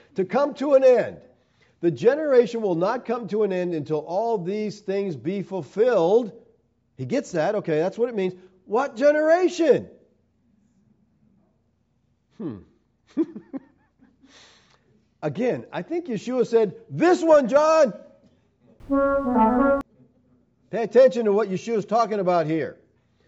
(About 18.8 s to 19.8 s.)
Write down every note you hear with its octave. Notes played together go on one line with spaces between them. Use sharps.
C#4
B3
A3
B3
C#4